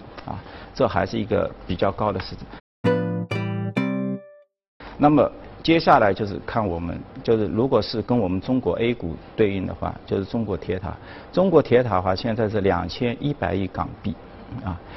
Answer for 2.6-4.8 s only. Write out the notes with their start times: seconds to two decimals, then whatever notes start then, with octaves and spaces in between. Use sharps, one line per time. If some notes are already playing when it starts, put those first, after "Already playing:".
2.84 A2 F3 B3 D4 B4
3.31 A2 E3 G3 D5
3.76 C3 G3 C4 D5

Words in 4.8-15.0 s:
那么 接下来就是看我们，就是如果是跟我们中国 A 股对应的话，就是中国铁塔。中国铁塔的话，现在是两千一百亿港币，啊，